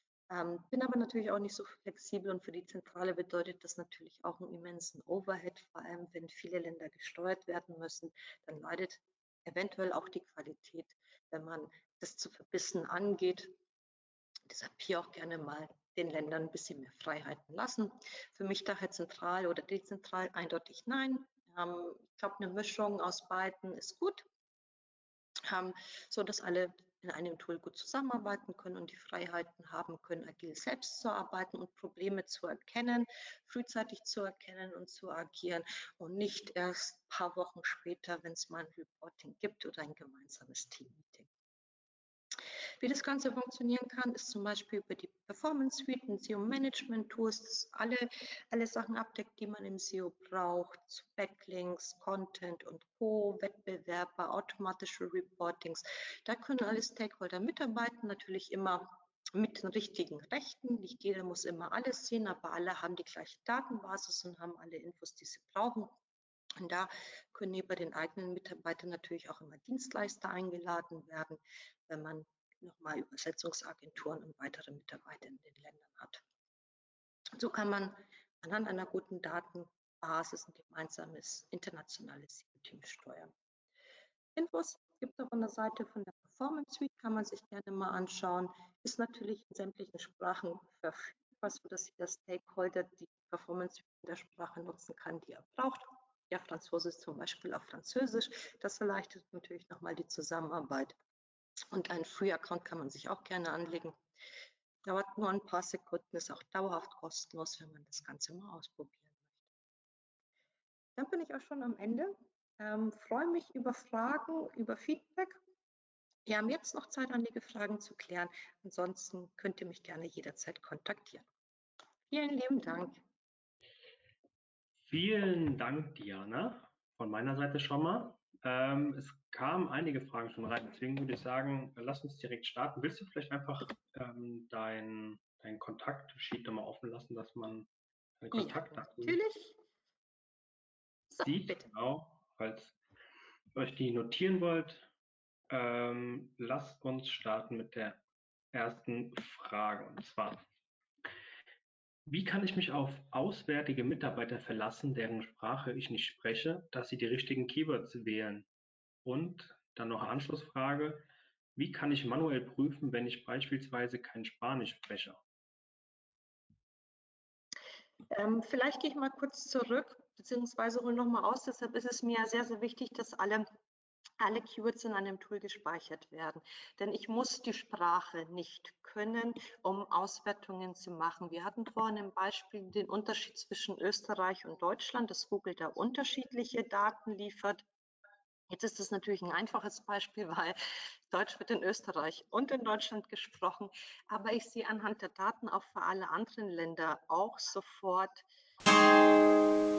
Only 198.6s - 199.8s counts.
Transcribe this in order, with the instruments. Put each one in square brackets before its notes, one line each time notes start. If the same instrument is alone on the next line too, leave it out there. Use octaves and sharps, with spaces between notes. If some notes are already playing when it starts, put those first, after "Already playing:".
[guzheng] G#3 C4 D#4 G#4 C5 C#5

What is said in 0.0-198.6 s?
ähm, bin aber natürlich auch nicht so flexibel und für die Zentrale bedeutet das natürlich auch einen immensen Overhead, vor allem wenn viele Länder gesteuert werden müssen, dann leidet eventuell auch die Qualität, wenn man das zu verbissen angeht. Deshalb hier auch gerne mal den Ländern ein bisschen mehr Freiheiten lassen. Für mich daher zentral oder dezentral eindeutig nein. Ähm, ich glaube, eine Mischung aus beiden ist gut, ähm, so dass alle in einem Tool gut zusammenarbeiten können und die Freiheiten haben können, agil selbst zu arbeiten und Probleme zu erkennen, frühzeitig zu erkennen und zu agieren und nicht erst ein paar Wochen später, wenn es mal ein Reporting gibt oder ein gemeinsames Team-Meeting. Wie das Ganze funktionieren kann, ist zum Beispiel über die Performance Suite, ein SEO Management Tool, das alle, alle Sachen abdeckt, die man im SEO braucht, Backlinks, Content und Co., Wettbewerber, automatische Reportings. Da können alle Stakeholder mitarbeiten, natürlich immer mit den richtigen Rechten. Nicht jeder muss immer alles sehen, aber alle haben die gleiche Datenbasis und haben alle Infos, die sie brauchen. Und da können über den eigenen Mitarbeitern natürlich auch immer Dienstleister eingeladen werden, wenn man nochmal Übersetzungsagenturen und weitere Mitarbeiter in den Ländern hat. So kann man anhand einer guten Datenbasis ein gemeinsames internationales Team steuern. Infos gibt es auf der Seite von der Performance Suite, kann man sich gerne mal anschauen. Ist natürlich in sämtlichen Sprachen verfügbar, sodass jeder Stakeholder die Performance Suite in der Sprache nutzen kann, die er braucht ja, Französisch zum Beispiel auf Französisch. Das erleichtert natürlich nochmal die Zusammenarbeit. Und einen Free-Account kann man sich auch gerne anlegen. Dauert nur ein paar Sekunden, ist auch dauerhaft kostenlos, wenn man das Ganze mal ausprobieren möchte. Dann bin ich auch schon am Ende. Ähm, freue mich über Fragen, über Feedback. Wir haben jetzt noch Zeit, einige Fragen zu klären. Ansonsten könnt ihr mich gerne jederzeit kontaktieren. Vielen lieben Dank. Vielen Dank, Diana, von meiner Seite schon mal. Ähm, es kamen einige Fragen schon rein, deswegen würde ich sagen, lass uns direkt starten. Willst du vielleicht einfach ähm, dein, dein Kontaktsheet mal offen lassen, dass man deine Kontaktdaten ja, natürlich. So, sieht? Bitte. Genau, falls ihr euch die notieren wollt. Ähm, lasst uns starten mit der ersten Frage. Und zwar, wie kann ich mich auf auswärtige Mitarbeiter verlassen, deren Sprache ich nicht spreche, dass sie die richtigen Keywords wählen? Und dann noch eine Anschlussfrage. Wie kann ich manuell prüfen, wenn ich beispielsweise kein Spanisch spreche? Ähm, vielleicht gehe ich mal kurz zurück, beziehungsweise hole nochmal aus. Deshalb ist es mir sehr, sehr wichtig, dass alle alle Keywords in einem Tool gespeichert werden. Denn ich muss die Sprache nicht können, um Auswertungen zu machen. Wir hatten vorhin im Beispiel den Unterschied zwischen Österreich und Deutschland, dass Google da unterschiedliche Daten liefert. Jetzt ist es natürlich ein einfaches Beispiel, weil Deutsch wird in Österreich und in Deutschland gesprochen. Aber ich sehe anhand der Daten auch für alle anderen Länder auch sofort,